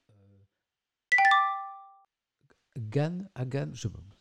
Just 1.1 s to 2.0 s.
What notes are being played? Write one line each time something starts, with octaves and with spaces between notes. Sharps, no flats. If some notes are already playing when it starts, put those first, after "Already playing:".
B6
G5
A6
D6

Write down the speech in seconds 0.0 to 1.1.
Euh,